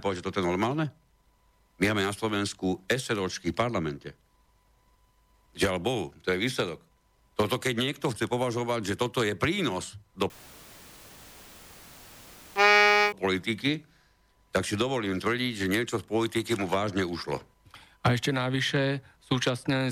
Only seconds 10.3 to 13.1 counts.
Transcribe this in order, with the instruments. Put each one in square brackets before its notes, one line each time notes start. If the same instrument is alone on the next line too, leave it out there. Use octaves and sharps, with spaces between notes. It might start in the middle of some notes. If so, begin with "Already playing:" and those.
[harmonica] G#3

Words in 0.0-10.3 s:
povedať, že toto je normálne? My máme na Slovensku SROčky v parlamente. Žiaľ Bohu, to je výsledok. Toto, keď niekto chce považovať, že toto je prínos do